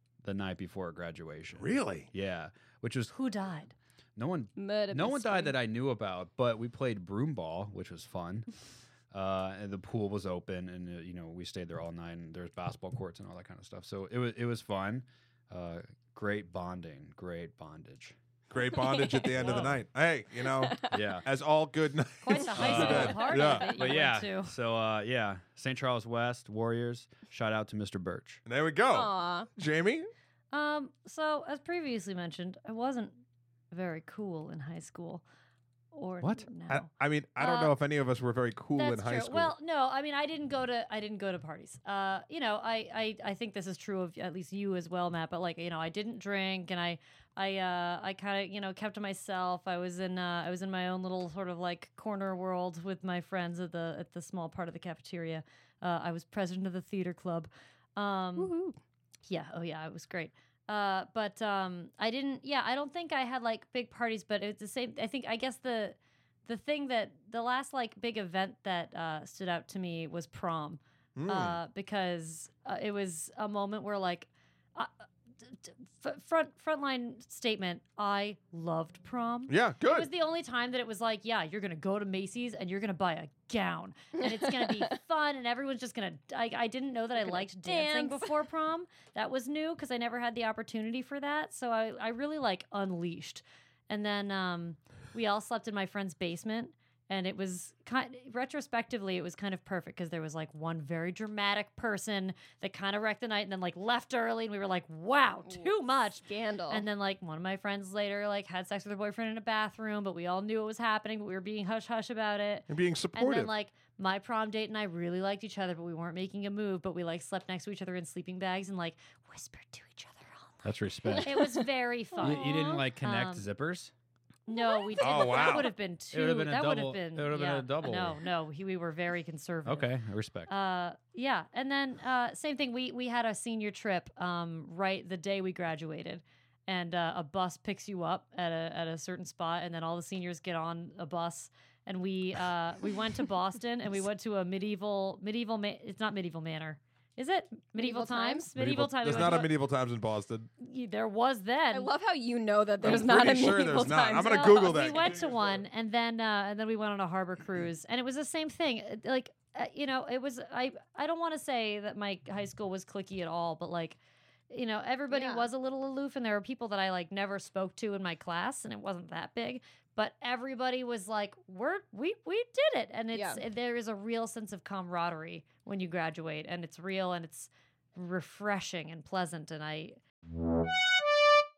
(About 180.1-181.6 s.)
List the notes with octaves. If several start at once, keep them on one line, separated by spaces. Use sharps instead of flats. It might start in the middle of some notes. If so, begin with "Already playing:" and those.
E2
F#5
D5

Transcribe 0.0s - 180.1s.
the night before graduation. really? Yeah, which was Who died? no one Murder no one died that I knew about, but we played broom ball, which was fun. Uh, and the pool was open, and uh, you know we stayed there all night, and there's basketball courts and all that kind of stuff. So it was it was fun. Uh, great bonding, great bondage. Great bondage at the end of the night. Hey, you know, Yeah, as all good nights. Quite the high school good. party Yeah. that you but went yeah. to. So uh, yeah, St. Charles West Warriors. Shout out to Mr. Birch. There we go. Aw. Jamie? Um, so as previously mentioned, I wasn't very cool in high school. Or What? now. I, I mean, I don't Uh, know if any of us were very cool in high true. school. Well, no, I mean, I didn't go to I didn't go to parties. Uh, you know, I, I I think this is true of at least you as well, Matt. But like, you know, I didn't drink, and I I uh I kind of you know kept to myself. I was in uh I was in my own little sort of like corner world with my friends at the at the small part of the cafeteria. Uh, I was president of the theater club. Um, Woohoo. yeah. Oh, yeah. It was great. Uh, but um, I didn't. Yeah, I don't think I had like big parties, but it's the same. I think I guess the the thing that the last like big event that uh, stood out to me was prom, Hmm. uh, because uh, it was a moment where like. D- d- f- front frontline statement. I loved prom. yeah, good It was the only time that it was like, yeah, you're gonna go to Macy's and you're gonna buy a gown, and it's gonna be fun, and everyone's just gonna. I, I didn't know that I liked dancing before prom. That was new because I never had the opportunity for that. So I, I really like unleashed, and then um, we all slept in my friend's basement. And it was kind retrospectively, it was kind of perfect because there was like one very dramatic person that kind of wrecked the night and then like left early, and we were like, "Wow, too much." Scandal. And then like one of my friends later like had sex with her boyfriend in a bathroom, but we all knew it was happening, but we were being hush hush about it. You're being supportive. And then like my prom date and I really liked each other, but we weren't making a move, but we like slept next to each other in sleeping bags and like whispered to each other all night. That's respect. It was very fun. you, you didn't like connect Um, zippers? No, we didn't. Oh, wow. That would have been too. would've been that would double- have been. it would've been a double. No, no, he, we were very conservative. Okay, I respect. Uh, yeah, and then uh, same thing. We we had a senior trip um, right the day we graduated, and uh, a bus picks you up at a at a certain spot, and then all the seniors get on a bus, and we uh, we went to Boston, and we went to a medieval medieval. Ma- it's not medieval manor. Is it medieval, Medieval times? times? Medieval, times. There's not a medieval times in Boston. There was then. I love how you know that there's I'm not a pretty sure medieval there's not. times. I'm gonna at Google that. we went to one and then uh, and then we went on a harbor cruise and it was the same thing like uh, you know, it was I I don't want to say that my high school was clicky at all, but like you know, everybody Yeah. was a little aloof and there were people that I like never spoke to in my class and it wasn't that big, but everybody was like, "We're we we did it." And it's Yeah. there is a real sense of camaraderie when you graduate and it's real and it's refreshing and pleasant and I